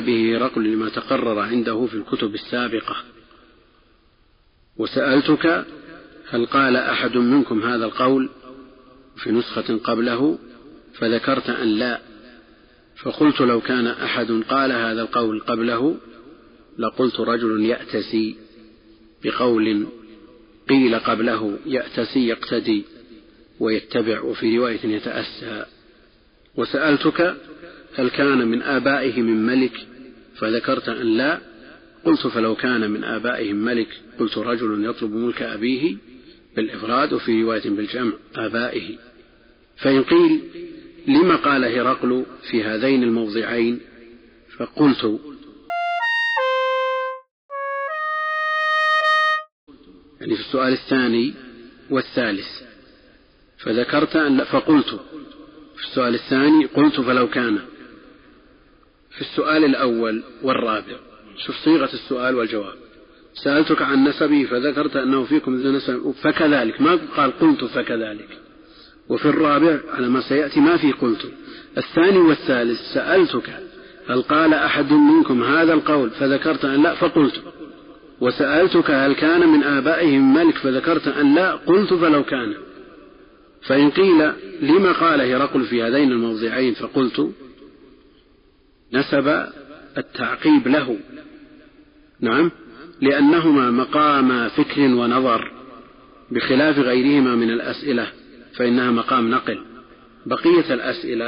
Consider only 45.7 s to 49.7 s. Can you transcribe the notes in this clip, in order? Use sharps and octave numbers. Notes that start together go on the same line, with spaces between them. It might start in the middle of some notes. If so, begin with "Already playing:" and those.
Already playing: F5
A#5
C5
C#5
D#5
D#5